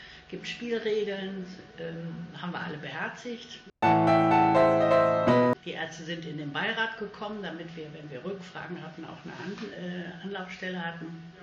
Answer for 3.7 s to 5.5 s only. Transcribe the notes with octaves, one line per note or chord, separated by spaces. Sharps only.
A2 E3 F#5 A5
E5 G5
F#5 A5
C5 E5
D#5
C5 E5
B2 B4 D#5